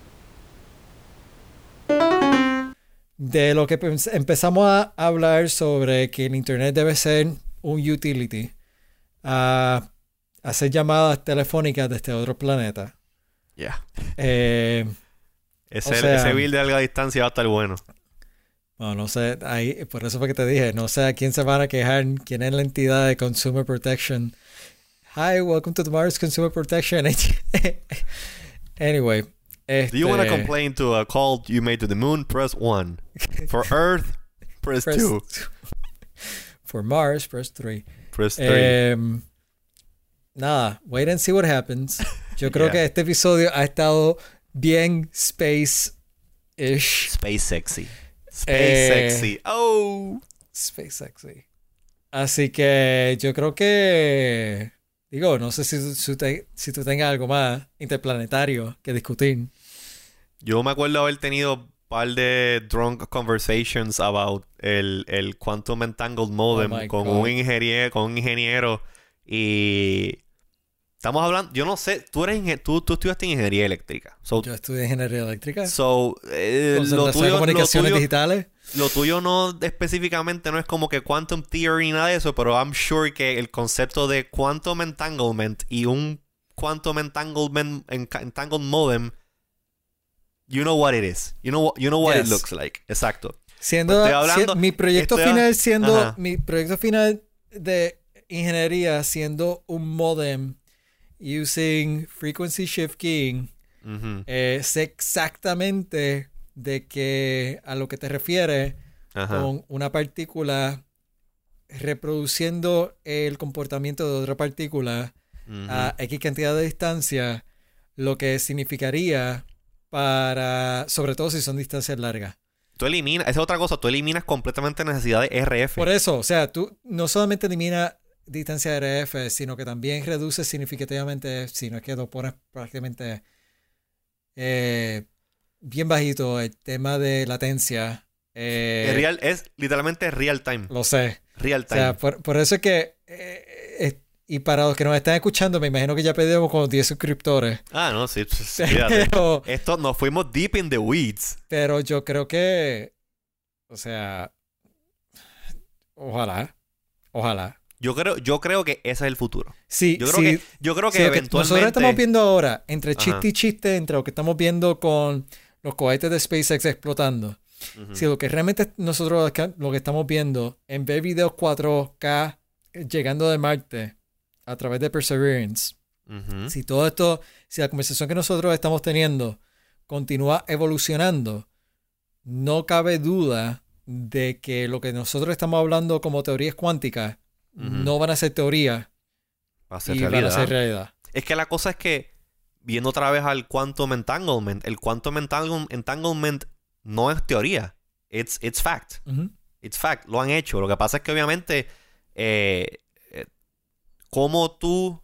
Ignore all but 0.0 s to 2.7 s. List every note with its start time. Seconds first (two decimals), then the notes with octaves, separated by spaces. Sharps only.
1.89 D4
2.00 E4
2.11 F#4
2.21 C#4
2.32 C4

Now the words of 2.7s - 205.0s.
De lo que empezamos a hablar sobre que el Internet debe ser un utility, a hacer llamadas telefónicas desde otro planeta. Ya. Eh, Ese, O sea- ese build de larga distancia va a estar bueno. bueno, no sé, ahí, por eso fue que te dije, no sé a quién se van a quejar, quién es la entidad de Consumer Protection. Hi, welcome to the Mars Consumer Protection. anyway. Do you want to este, complain to a call you made to the moon? Press 1. For Earth, press press- 2. For Mars, press 3. Press 3. Em, nada, wait and see what happens. Yo creo Yeah. que este episodio ha estado bien space-ish. Space sexy. Space eh, sexy. Oh. Space sexy. Así que yo creo que. Digo, no sé si, si, te- si tú tengas algo más interplanetario que discutir. Yo me acuerdo haber tenido un par de drunk conversations about el, el Quantum Entangled Modem Oh con, God. un ingeniero, con un ingeniero y estamos hablando, yo no sé, tú eres tú, tú estudiaste ingeniería eléctrica. So, Yo estudié ingeniería eléctrica. so, eh, lo, tuyo, comunicaciones tuyo, digitales. Lo tuyo no específicamente no es como que quantum theory ni nada de eso, pero I'm sure que el concepto de quantum entanglement y un quantum entanglement entangled modem You know what it is. You know what, you know what it looks like. Exacto. Siendo, hablando- si- mi proyecto estoy- final siendo Ajá. mi proyecto final de ingeniería siendo un modem using frequency shift keying, Ujú. eh, sé exactamente de que a lo que te refieres Ajá. con una partícula reproduciendo el comportamiento de otra partícula a X cantidad de distancia, lo que significaría para, sobre todo si son distancias largas. Tú eliminas, esa es otra cosa, tú eliminas completamente la necesidad de RF. Por eso, o sea, tú no solamente eliminas distancia RF, sino que también reduce significativamente, si no es que lo pones prácticamente eh, bien bajito, el tema de latencia. eh, Es real, es literalmente real time. Lo sé. Real O time. sea, por, por eso es que, eh, y para los que nos están escuchando, me imagino que ya perdimos como 10 suscriptores. ah, no, sí. fíjate. Pero, Esto nos fuimos deep in the weeds. pero yo creo que, o sea, ojalá, ojalá. Yo creo, yo creo que ese es el futuro. Sí, Yo creo sí, que, yo creo que sí, eventualmente. nosotros estamos viendo ahora, entre Ajá. chiste y chiste, entre lo que estamos viendo con los cohetes de SpaceX explotando, si lo que realmente nosotros lo que estamos viendo en ver videos 4K llegando de Marte a través de Perseverance, si todo esto, si la conversación que nosotros estamos teniendo continúa evolucionando, no cabe duda de que lo que nosotros estamos hablando como teorías cuánticas no van a ser teorías Va a ser y van realidad. a ser realidad. Es que la cosa es que, viendo otra vez al quantum entanglement, el quantum entanglement, entanglement no es teoría. It's, it's fact. Ujú. It's fact. Lo han hecho. Lo que pasa es que, obviamente, eh, eh, como tú.